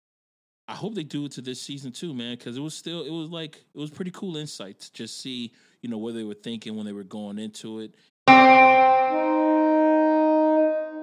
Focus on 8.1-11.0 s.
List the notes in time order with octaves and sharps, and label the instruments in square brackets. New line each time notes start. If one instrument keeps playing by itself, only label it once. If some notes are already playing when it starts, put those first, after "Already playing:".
[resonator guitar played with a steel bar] C4
[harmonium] D#4